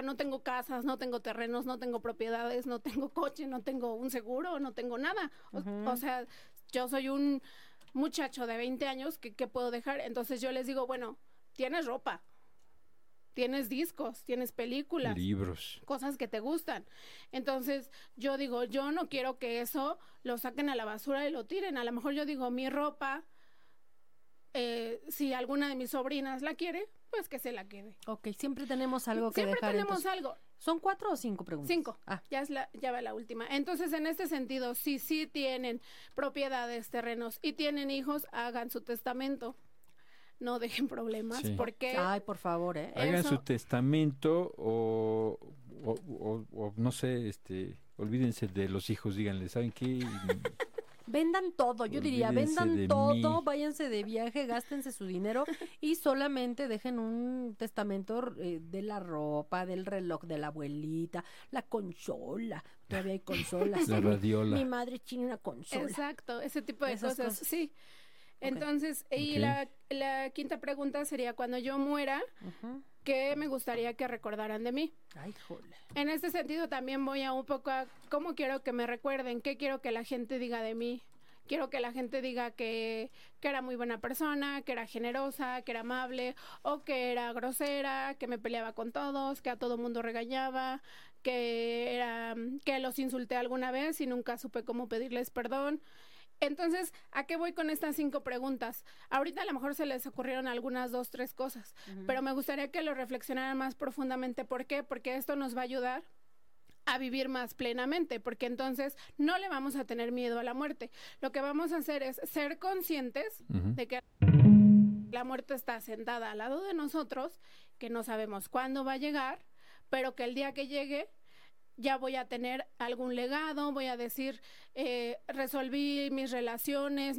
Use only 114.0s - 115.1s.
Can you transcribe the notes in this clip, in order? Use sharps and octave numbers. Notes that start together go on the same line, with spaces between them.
G2
D#3
D3
B2
G#3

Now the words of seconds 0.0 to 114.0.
no tengo casas, no tengo terrenos, no tengo propiedades, no tengo coche, no tengo un seguro, no tengo nada. O sea, yo soy un muchacho de 20 años que ¿qué puedo dejar. Entonces yo les digo, bueno, tienes ropa, tienes discos, tienes películas Libros. cosas que te gustan. Entonces, yo digo, yo no quiero que eso lo saquen a la basura y lo tiren. A lo mejor yo digo, mi ropa, eh, si alguna de mis sobrinas la quiere, pues que se la quede. Ok, siempre tenemos algo que Siempre dejar. tenemos entonces. algo. ¿Son cuatro o cinco preguntas? Cinco. Ah, Ya, es la, ya va la última. Entonces, en este sentido, si sí tienen propiedades, terrenos y tienen hijos, hagan su testamento. No dejen problemas, Sí. porque ay, por favor, ¿eh? Hagan Eso- su testamento o, o, o- o no sé, este, olvídense de los hijos, díganle, ¿saben qué? Vendan todo, yo diría, vendan todo, mí. váyanse de viaje, gástense su dinero y solamente dejen un testamento eh, de la ropa, del reloj de la abuelita, la consola, todavía hay consolas. La Mi- radiola. Mi madre tiene una consola. Exacto, ese tipo de cosas, cosas. sí. Entonces, y la, la quinta pregunta sería, cuando yo muera. ¿Qué me gustaría que recordaran de mí? Ay. En este sentido también voy a un poco a cómo quiero que me recuerden, qué quiero que la gente diga de mí. Quiero que la gente diga que, que era muy buena persona, que era generosa, que era amable, o que era grosera, que me peleaba con todos, que a todo mundo regañaba, que era que los insulté alguna vez y nunca supe cómo pedirles perdón. Entonces, ¿a qué voy con estas cinco preguntas? Ahorita a lo mejor se les ocurrieron algunas dos, tres cosas, pero me gustaría que lo reflexionaran más profundamente. ¿Por qué? Porque esto nos va a ayudar a vivir más plenamente, porque entonces no le vamos a tener miedo a la muerte. Lo que vamos a hacer es ser conscientes de que